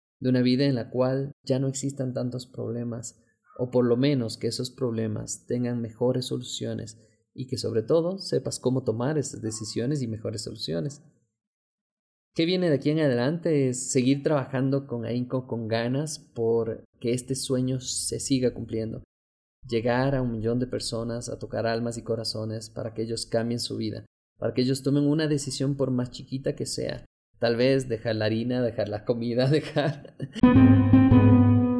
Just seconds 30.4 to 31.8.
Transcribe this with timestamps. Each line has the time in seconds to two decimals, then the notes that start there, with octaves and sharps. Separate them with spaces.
30.43 B3
30.55 G#2 C4
30.93 C4
31.11 G#2 B3